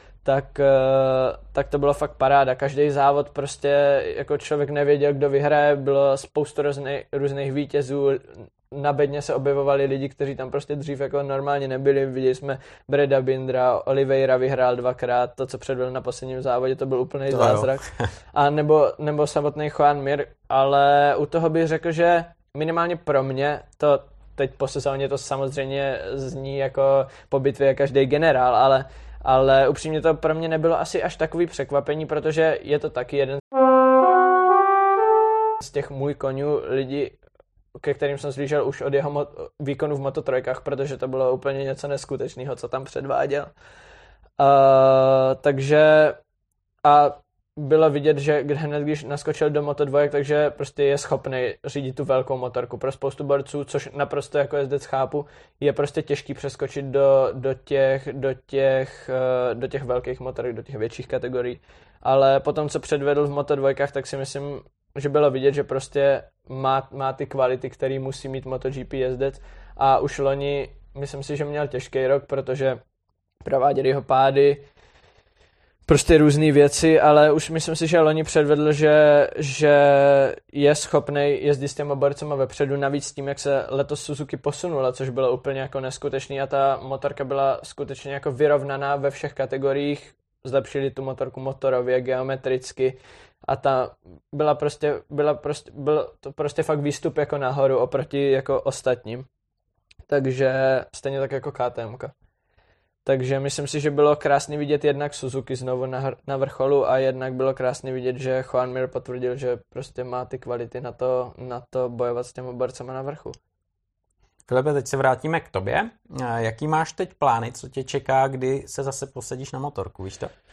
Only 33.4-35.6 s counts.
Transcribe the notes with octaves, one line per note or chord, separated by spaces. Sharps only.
C4
F#4
G4
A4